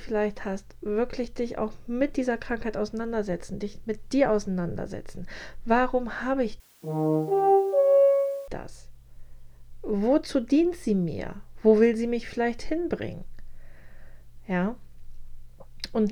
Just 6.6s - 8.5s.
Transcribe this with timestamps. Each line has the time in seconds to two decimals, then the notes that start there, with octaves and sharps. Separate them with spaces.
6.85 D#3
7.28 G4
7.74 C#5